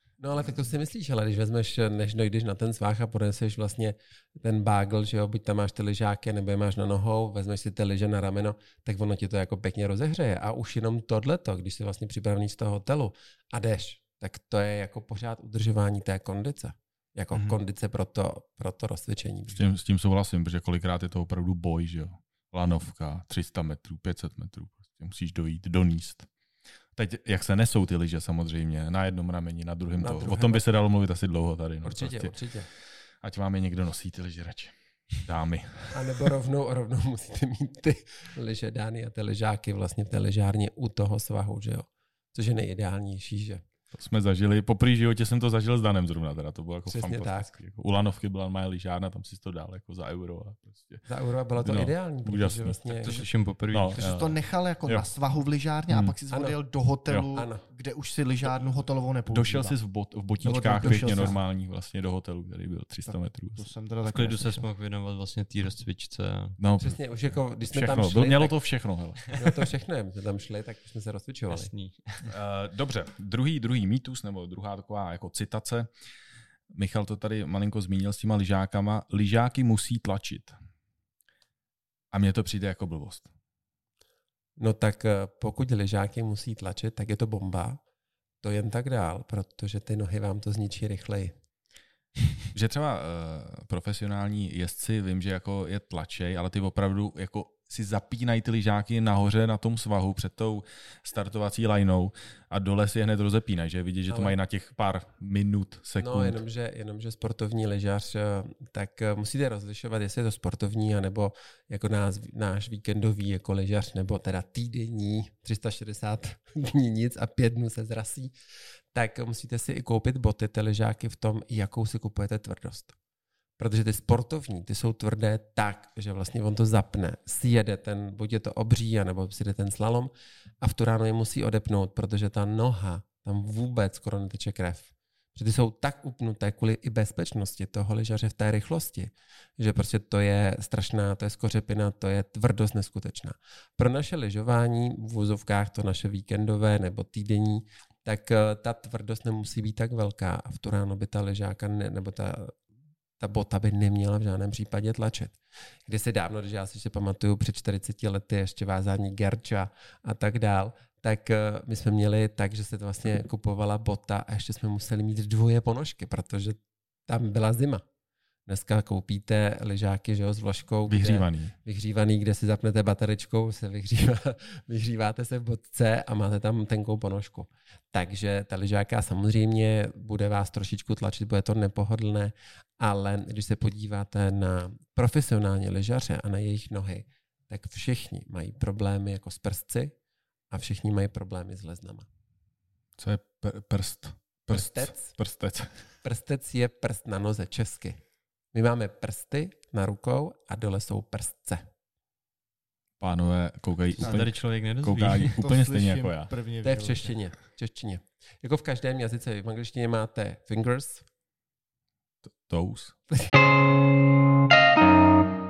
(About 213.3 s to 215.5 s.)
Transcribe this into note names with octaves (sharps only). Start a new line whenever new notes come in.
C#3 C5
D#5 F5
F#2 D#4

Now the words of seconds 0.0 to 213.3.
No ale tak to si myslíš, ale když vezmeš, než dojdeš na ten svách a poneseš vlastně ten bagel, že jo, buď tam máš ty lyžáky, nebo je máš na nohou, vezmeš si ty lyže na rameno, tak ono ti to jako pěkně rozehřeje. A už jenom tohleto, když jsi vlastně připravený z toho hotelu a jdeš, tak to je jako pořád udržování té kondice. Jako mm-hmm. kondice pro to, pro to rozcvičení. S tím, s tím souhlasím, protože kolikrát je to opravdu boj, že jo. Lanovka, 300 metrů, 500 metrů, prostě musíš dojít, doníst. Teď, jak se nesou ty lyže samozřejmě, na jednom rameni, na druhém to. Druhém. O tom by se dalo mluvit asi dlouho tady. No, určitě, prostě, určitě. Ať vám je někdo nosí ty lyže radši. Dámy. A nebo rovnou, rovnou musíte mít ty lyže dány a ty lyžáky vlastně v té lyžárně u toho svahu, že jo. Což je nejideálnější, že to jsme zažili, po první životě jsem to zažil s Danem zrovna, teda to bylo jako Přesně fantastický. Jako u Lanovky byla moje lyžárna, tam si to dal jako za euro. A prostě. Za euro a bylo to no, ideální, úžasný. vlastně... Tak to slyším poprvé. No, Takže to nechal jako jo. na svahu v lyžárně hmm. a pak si odjel do hotelu, jo. kde už si lyžárnu hotelovou nepoužíval. Došel jsi v, bot, v botičkách pěkně normálních vlastně do hotelu, který byl 300 tak, metrů. To jsem teda v klidu se mohl věnovat vlastně té rozcvičce. No, Přesně, už jako, když jsme všechno, tam šli, mělo to všechno. Hele. Mělo to všechno, jsme tam šli, tak jsme se rozcvičovali. Dobře, druhý, druhý mýtus, nebo druhá taková jako citace. Michal to tady malinko zmínil s těma lyžákama. Lyžáky musí tlačit. A mně to přijde jako blbost. No tak eh, pokud lyžáky musí tlačit, tak je to bomba. To jen tak dál, protože ty nohy vám to zničí rychleji. že třeba uh, profesionální jezdci, vím, že jako je tlačej, ale ty opravdu jako si zapínají ty lyžáky nahoře na tom svahu před tou startovací lineou a dole si je hned rozepínají, že vidíš, že to mají na těch pár minut, sekund. No, jenomže, jenomže sportovní lyžař, eh, tak eh, musíte rozlišovat, jestli je to sportovní, anebo jako náš, náš víkendový jako lyžař, nebo teda týdenní, 360 dní nic a pět dnů se zrasí, tak musíte si i koupit boty, ty lyžáky v tom, jakou si kupujete tvrdost. Protože ty sportovní, ty jsou tvrdé tak, že vlastně on to zapne, sjede ten, buď je to obří, anebo jde ten slalom a v tu ráno je musí odepnout, protože ta noha, tam vůbec skoro neteče krev. Protože ty jsou tak upnuté kvůli i bezpečnosti toho lyžaře v té rychlosti, že prostě to je strašná, to je skořepina, to je tvrdost neskutečná. Pro naše lyžování v vůzovkách, to naše víkendové nebo týdenní, tak eh, ta tvrdost nemusí být tak velká a v tu ráno by ta ležáka ne, nebo ta ta bota by neměla v žádném případě tlačit. Když se dávno, když já si ještě pamatuju před 40 lety ještě vázání Gerča a tak dál, tak eh, my jsme měli tak, že se to vlastně kupovala bota a ještě jsme museli mít dvoje ponožky, protože tam byla zima. Dneska koupíte lyžáky že jo, s vložkou. Vyhřívaný. Kde, vyhřívaný, kde si zapnete bateričkou, se vyhřívá, vyhříváte se v bodce a máte tam tenkou ponožku. Takže ta lyžáka samozřejmě bude vás trošičku tlačit, bude to nepohodlné, ale když se podíváte na profesionální lyžaře a na jejich nohy, tak všichni mají problémy jako s prstci a všichni mají problémy s leznama. Co je pr- prst? Prst. Prstec. Prstec. Prstec je prst na noze česky. My máme prsty na rukou a dole jsou prstce. Pánové koukají úplně, tady člověk nedozví. koukají úplně stejně jako já. To je v češtině. V češtině. Jako v každém jazyce. V angličtině máte fingers. Toes.